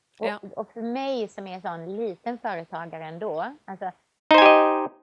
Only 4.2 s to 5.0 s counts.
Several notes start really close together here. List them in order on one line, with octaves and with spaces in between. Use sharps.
D#4 C5 G#5 G4 D#5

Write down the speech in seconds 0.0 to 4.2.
Ja. Och, och, för mig som är en sån liten företagare ändå, alltså